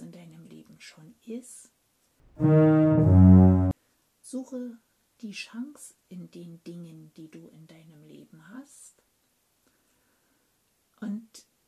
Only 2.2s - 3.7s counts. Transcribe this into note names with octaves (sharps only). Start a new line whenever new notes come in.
D#3
F#2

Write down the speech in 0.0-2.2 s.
in deinem Leben schon ist.